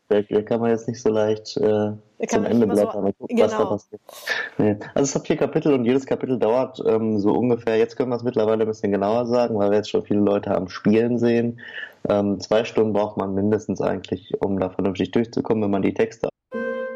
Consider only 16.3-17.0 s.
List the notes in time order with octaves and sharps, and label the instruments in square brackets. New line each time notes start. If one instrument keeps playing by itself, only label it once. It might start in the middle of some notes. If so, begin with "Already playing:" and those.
[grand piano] A#3 [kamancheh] C5